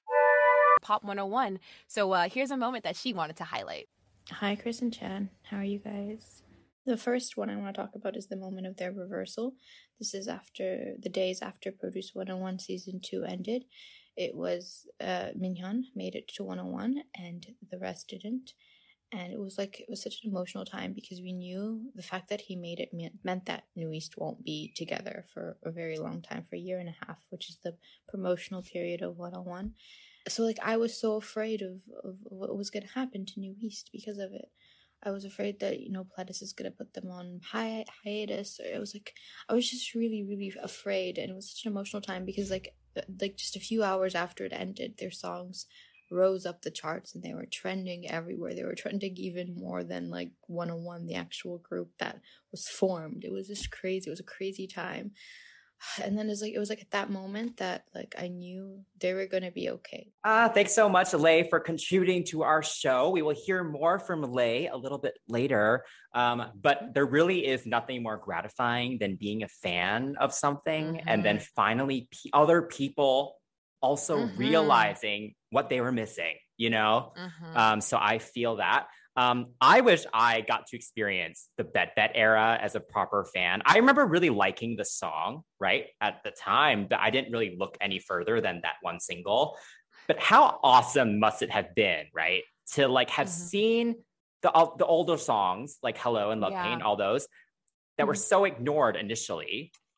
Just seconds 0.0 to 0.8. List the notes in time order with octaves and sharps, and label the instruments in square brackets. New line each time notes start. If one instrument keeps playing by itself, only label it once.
[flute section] B4 D5 [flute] A5
[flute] B5
D6